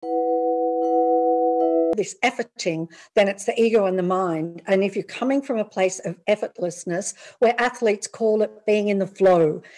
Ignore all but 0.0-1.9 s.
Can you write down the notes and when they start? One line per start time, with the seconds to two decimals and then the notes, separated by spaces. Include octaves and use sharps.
0.03 E4 B4 F#5
0.82 E4 B4 F#5
1.60 E4 B4 E5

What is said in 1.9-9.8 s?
this efforting, then it's the ego and the mind. And if you're coming from a place of effortlessness, where athletes call it being in the flow,